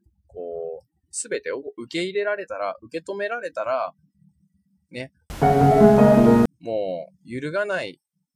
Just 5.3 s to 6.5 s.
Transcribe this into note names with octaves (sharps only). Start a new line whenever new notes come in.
C#3 F#5
C#3
E5
G#3
A#3 D#5
A#2
A#4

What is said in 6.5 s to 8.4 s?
もう、揺るがない